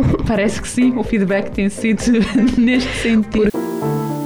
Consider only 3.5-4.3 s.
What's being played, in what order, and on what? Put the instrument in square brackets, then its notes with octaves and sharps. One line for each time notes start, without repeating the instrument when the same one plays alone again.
[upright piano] F3 A#3 E4 G4 A#4
D3 A3 E4 A4
D4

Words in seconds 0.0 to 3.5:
Parece que sim, o feedback tem sido neste sentido.